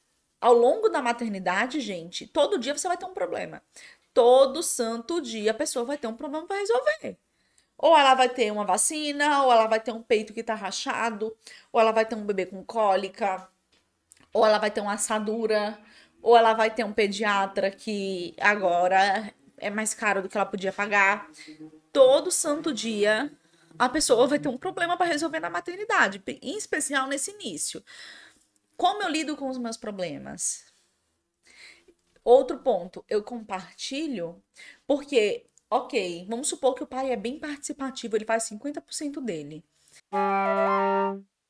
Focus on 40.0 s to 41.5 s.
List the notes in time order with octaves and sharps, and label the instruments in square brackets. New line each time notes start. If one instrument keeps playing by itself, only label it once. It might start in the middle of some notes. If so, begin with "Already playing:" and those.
[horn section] G3 [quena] G#5
[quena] G5
E5
E5
C6
A#5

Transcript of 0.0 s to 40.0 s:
ao longo da maternidade, gente, todo dia você vai ter um problema. Todo santo dia a pessoa vai ter um problema para resolver. Ou ela vai ter uma vacina, ou ela vai ter um peito que tá rachado, ou ela vai ter um bebê com cólica, ou ela vai ter uma assadura, ou ela vai ter um pediatra que agora é mais caro do que ela podia pagar. Todo santo dia a pessoa vai ter um problema para resolver na maternidade, em especial nesse início. Como eu lido com os meus problemas? Outro ponto, eu compartilho porque, ok, vamos supor que o pai é bem participativo, ele faz 50% dele.